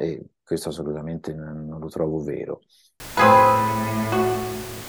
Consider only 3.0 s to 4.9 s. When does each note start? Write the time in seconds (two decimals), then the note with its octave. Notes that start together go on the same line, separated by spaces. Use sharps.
3.17 A2 C4 G#4 B4
4.12 F#4